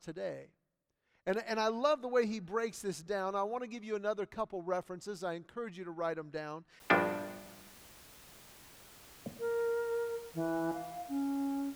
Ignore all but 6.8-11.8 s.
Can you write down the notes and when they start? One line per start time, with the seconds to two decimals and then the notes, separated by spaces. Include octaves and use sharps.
6.90 A#1 G2 F3 B3 D4 F#4
9.39 A#4
10.34 E3
10.73 F5
11.09 C#4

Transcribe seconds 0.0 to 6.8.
today? And, and I love the way he breaks this down. I want to give you another couple references. I encourage you to write them down.